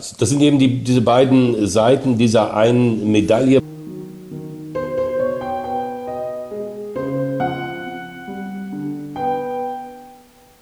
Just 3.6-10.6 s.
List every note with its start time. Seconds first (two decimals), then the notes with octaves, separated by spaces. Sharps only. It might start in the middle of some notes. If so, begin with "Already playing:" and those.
Already playing: D#3
3.87 F#3
4.31 D#3
4.75 B2 C5
4.98 C5
5.19 B2 C#5
5.41 G5
5.64 B3 G5
6.07 B2 D#5
6.51 G#3
6.95 C#3 C5
7.40 F3 F#5
7.84 C4
8.28 G3
8.72 D3
9.16 B3 G5